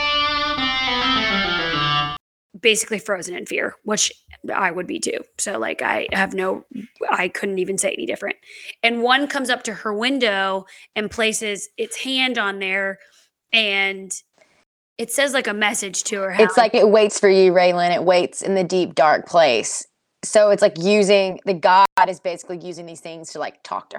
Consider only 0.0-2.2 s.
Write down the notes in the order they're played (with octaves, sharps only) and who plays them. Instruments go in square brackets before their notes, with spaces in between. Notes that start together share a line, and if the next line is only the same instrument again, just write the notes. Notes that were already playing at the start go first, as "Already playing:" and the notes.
Already playing: [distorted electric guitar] D4
C4
B3
C4
A3
G3
F3
E3
D3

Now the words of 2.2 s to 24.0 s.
basically frozen in fear, which I would be too. So like I have no I couldn't even say any different. And one comes up to her window and places its hand on there and it says like a message to her. It's like it waits for you, Raelynn. It waits in the deep, dark place. So it's like using the God is basically using these things to like talk to